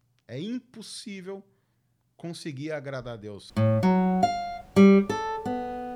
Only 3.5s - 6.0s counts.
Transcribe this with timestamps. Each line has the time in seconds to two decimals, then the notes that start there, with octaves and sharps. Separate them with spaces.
3.56 A2
3.83 F#3
4.23 F5
4.76 G3
5.09 A4
5.45 B3